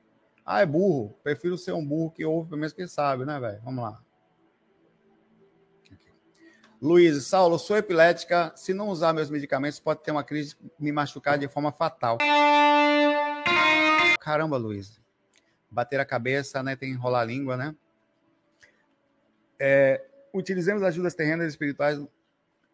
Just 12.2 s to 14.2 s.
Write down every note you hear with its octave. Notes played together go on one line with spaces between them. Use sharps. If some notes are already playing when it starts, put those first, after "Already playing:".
Already playing: D4
F4
D#4
F4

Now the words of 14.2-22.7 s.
Caramba, Luiz. Bater a cabeça, né? Tem que enrolar a língua, né? É, utilizemos ajudas terrenas e espirituais